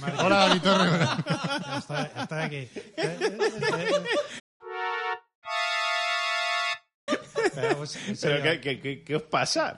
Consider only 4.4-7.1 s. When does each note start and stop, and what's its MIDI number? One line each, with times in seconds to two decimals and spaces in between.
4.63 5.13 66
4.63 5.13 69
4.63 5.13 70
5.45 6.73 76
5.45 6.73 77
5.45 6.73 81
5.45 6.73 85
5.45 6.73 87